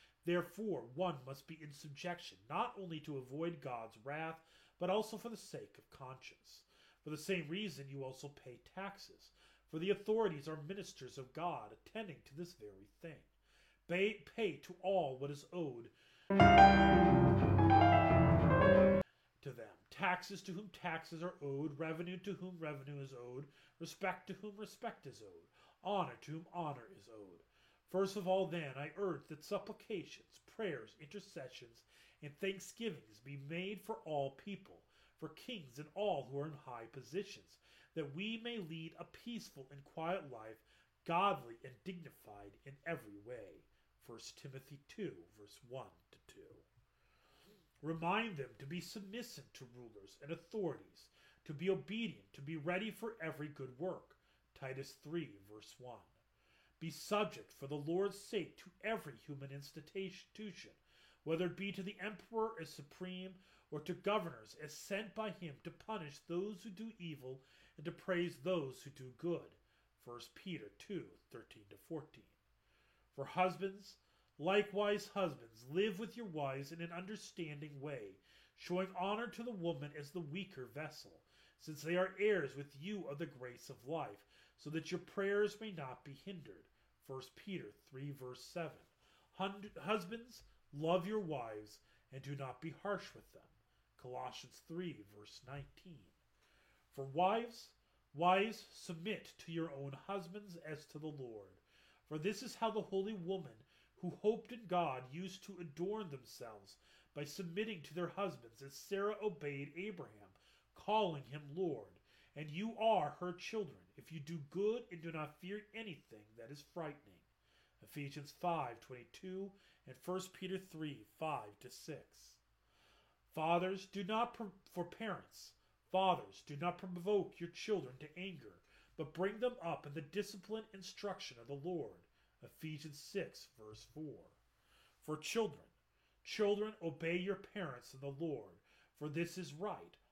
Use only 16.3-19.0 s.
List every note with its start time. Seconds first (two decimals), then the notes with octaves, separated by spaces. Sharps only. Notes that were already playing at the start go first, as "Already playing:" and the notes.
Already playing: G3
16.40 C#2 F5
16.57 G3 G5
16.75 E2
16.92 F3
17.08 C3
17.25 G1
17.42 G1
17.58 E3 G#5
17.70 G5
17.76 E3
17.81 F5
17.92 E2 E5
18.10 F1
18.27 G#1
18.44 G#1
18.50 C5
18.60 G3 C#5
18.77 G3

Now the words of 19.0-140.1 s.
to them taxes to whom taxes are owed, revenue to whom revenue is owed, respect to whom respect is owed, honor to whom honor is owed. First of all, then, I urge that supplications, prayers, intercessions, and thanksgivings be made for all people, for kings and all who are in high positions, that we may lead a peaceful and quiet life, godly and dignified in every way. 1 Timothy 2, verse 1 to 2. Remind them to be submissive to rulers and authorities, to be obedient, to be ready for every good work. Titus 3, verse 1. Be subject for the Lord's sake to every human institution, whether it be to the emperor as supreme or to governors as sent by him to punish those who do evil and to praise those who do good. 1 Peter 2, 13 to 14. For husbands, likewise husbands, live with your wives in an understanding way, showing honor to the woman as the weaker vessel, since they are heirs with you of the grace of life, so that your prayers may not be hindered. 1 Peter 3 verse 7. Husbands, love your wives, and do not be harsh with them. Colossians 3 verse 19. For wives, wives, submit to your own husbands as to the Lord. For this is how the holy woman who hoped in God used to adorn themselves by submitting to their husbands, as Sarah obeyed Abraham, calling him Lord. And you are her children, if you do good and do not fear anything that is frightening. Ephesians 5:22 and 1 Peter 3, 5 to 6. Fathers, do not for parents. Fathers, do not provoke your children to anger but bring them up in the discipline and instruction of the Lord. Ephesians 6, verse 4. For children, children, obey your parents in the Lord, for this is right.